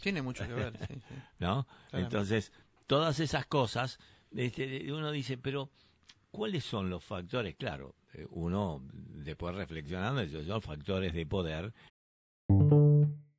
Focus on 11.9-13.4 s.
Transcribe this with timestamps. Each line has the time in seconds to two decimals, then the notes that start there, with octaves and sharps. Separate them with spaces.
12.50 G2
12.60 D3
12.71 D3